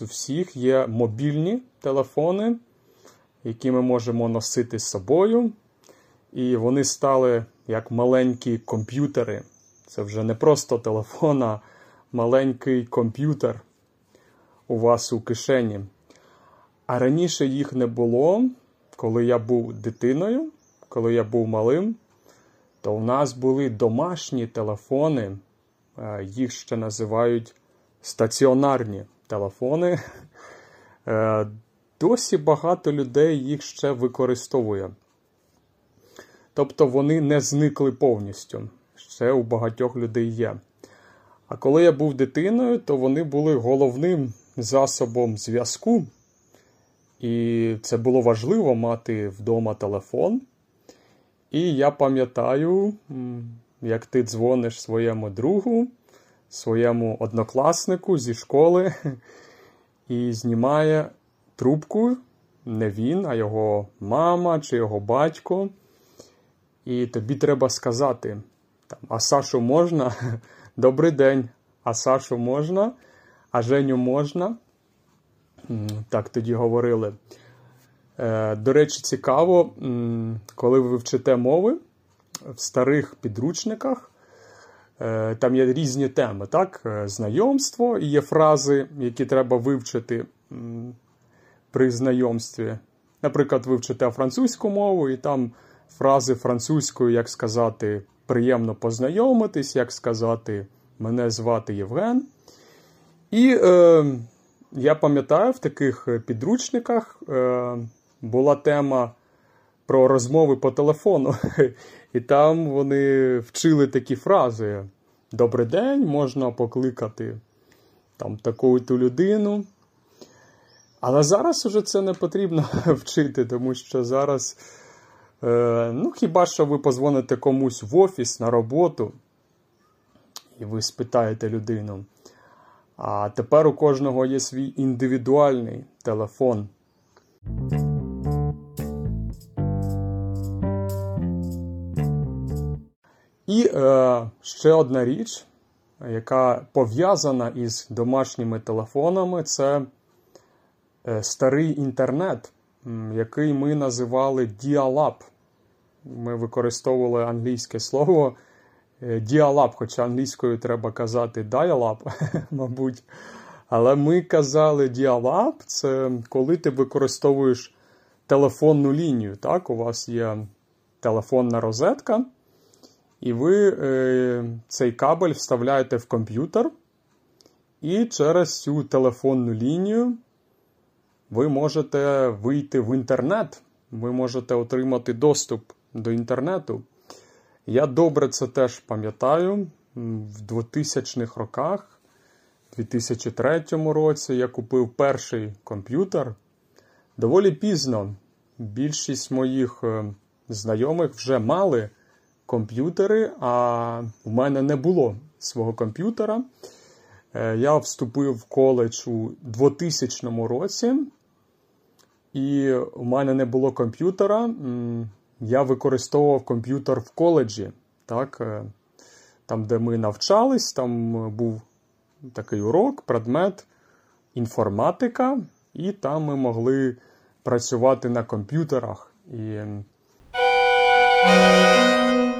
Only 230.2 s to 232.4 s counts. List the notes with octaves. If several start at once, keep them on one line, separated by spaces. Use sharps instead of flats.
B4 F#5 G5
F#3 C5 D#5
B3